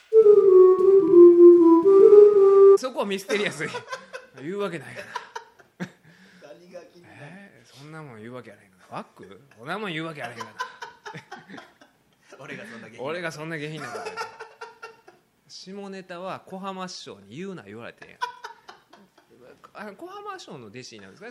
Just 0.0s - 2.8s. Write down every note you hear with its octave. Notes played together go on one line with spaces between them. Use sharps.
A4
G#4
G4
F#4
G#4
G4
E4
F4
F4
F4
E4
G4
A4
G#4
G4